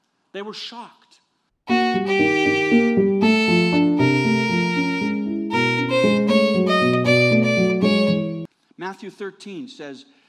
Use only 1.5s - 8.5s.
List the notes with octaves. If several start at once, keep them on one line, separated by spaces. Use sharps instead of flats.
A#3 F#4
G3
G4
D#3
D#3
A#3
G3
A3 A4
F3
D4
C3 A#4
A3
F3
C#4
G#3
E4
B2 A#4
C#4
C5
G#3
A3 C#5
F#3
D#5
B2
B2 D5
A3
D5
F#3
G#3 C#5
E3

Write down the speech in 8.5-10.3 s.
Matthew 13 says,